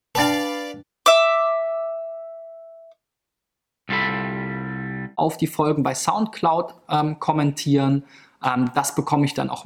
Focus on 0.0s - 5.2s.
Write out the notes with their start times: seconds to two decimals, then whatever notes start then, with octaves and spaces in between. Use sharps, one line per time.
0.15 D4 B4 D5 F5 G5 A5
1.06 E5 D6
3.89 C2 G3 F4 A4 B5